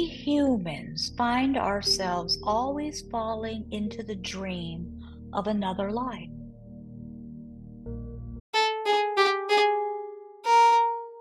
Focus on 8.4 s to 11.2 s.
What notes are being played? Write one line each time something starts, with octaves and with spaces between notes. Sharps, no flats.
A4
G#4
G4
G#4
A#4